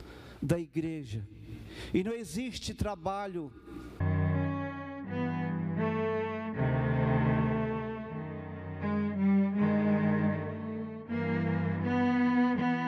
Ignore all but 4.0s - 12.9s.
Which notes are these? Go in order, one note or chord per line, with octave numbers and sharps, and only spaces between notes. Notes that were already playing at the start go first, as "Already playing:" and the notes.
Already playing: F#2 D#3
C#4
G2 E3 B3
A3
D2 C3 D#3 A3
F#2 D#3
G#3
G3
G2 D#3 G#3
A3
G2 E3 A#3
B3
E3 B3